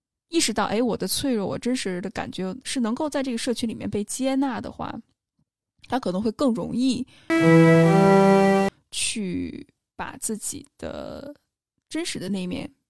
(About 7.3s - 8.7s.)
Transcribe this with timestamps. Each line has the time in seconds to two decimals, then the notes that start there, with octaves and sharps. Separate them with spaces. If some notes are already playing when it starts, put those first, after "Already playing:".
Already playing: E4
7.41 E3
7.87 G3 G4